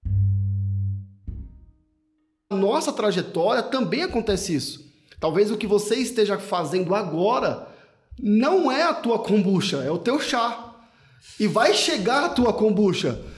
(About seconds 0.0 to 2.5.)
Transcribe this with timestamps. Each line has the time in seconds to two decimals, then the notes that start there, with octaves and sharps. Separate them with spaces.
0.05 G2
1.28 D#4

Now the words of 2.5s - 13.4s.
nossa trajetória também acontece isso. Talvez o que você esteja fazendo agora não é a tua kombucha, é o teu chá. E vai chegar a tua kombucha.